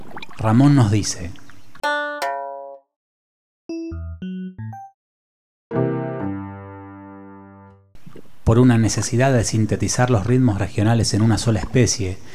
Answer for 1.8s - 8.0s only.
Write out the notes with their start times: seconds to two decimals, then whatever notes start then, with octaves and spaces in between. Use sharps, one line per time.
1.83 D4
2.22 C#3
3.69 E4
3.92 E2
4.22 F#3
4.59 A2
4.73 G5
5.71 C3 E3 A#3
6.20 G2